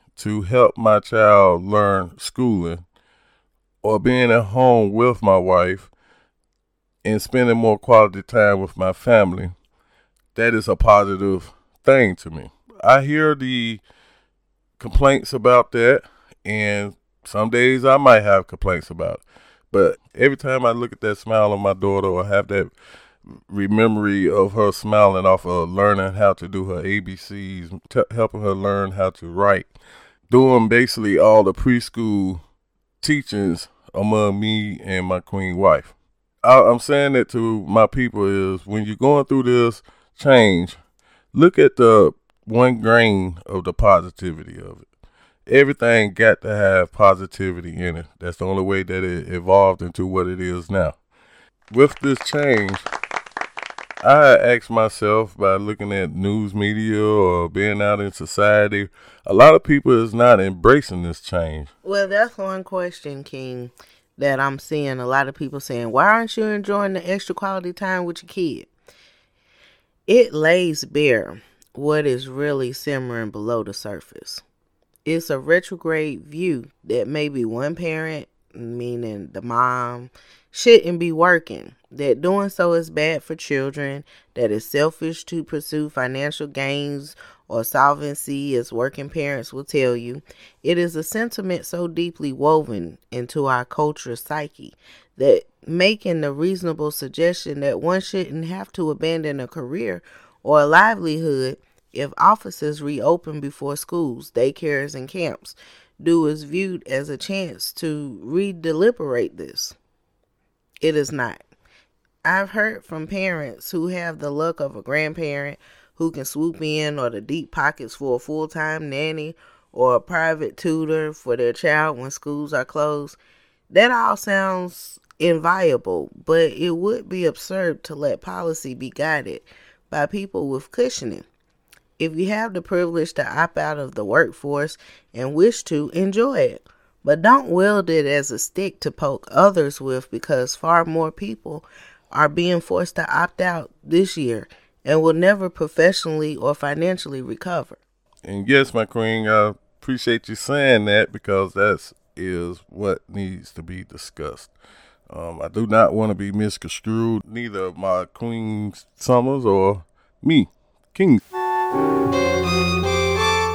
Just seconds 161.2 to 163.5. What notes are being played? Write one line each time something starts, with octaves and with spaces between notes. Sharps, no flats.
F#4 A5
D#3 C#4 G4
F2 C5 C#5
F3 D#6
G4 C5 D6
A4 A5 C#6 D6